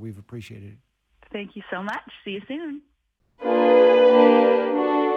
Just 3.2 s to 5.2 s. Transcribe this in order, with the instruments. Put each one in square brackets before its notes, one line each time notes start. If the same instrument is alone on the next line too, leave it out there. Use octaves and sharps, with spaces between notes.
[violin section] A#3 D4 F4 G#4 B4
A#3 D4 G4
D4 F#4 A4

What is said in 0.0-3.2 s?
We've appreciated it. Thank you so much. See you soon.